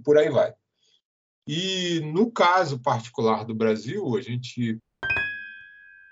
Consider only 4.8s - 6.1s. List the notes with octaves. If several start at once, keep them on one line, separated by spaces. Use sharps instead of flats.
G6
D#7
G#6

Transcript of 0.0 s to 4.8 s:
por aí vai. E no caso particular do Brasil, a gente